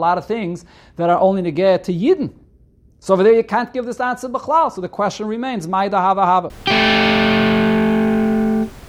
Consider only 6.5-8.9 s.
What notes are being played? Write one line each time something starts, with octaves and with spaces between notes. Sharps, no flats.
A3 G4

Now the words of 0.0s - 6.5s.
lot of things that are only negate to Yidden. So over there you can't give this answer b'chlal. So the question remains, hava hava.